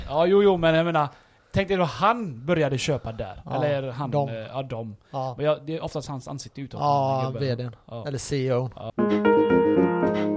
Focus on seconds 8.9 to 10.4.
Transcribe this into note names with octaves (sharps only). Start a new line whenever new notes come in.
A#2 G#3
G#2
G#2 A#4
G#2
F2 A#4
G#2
F#2 F3
G#2 D#4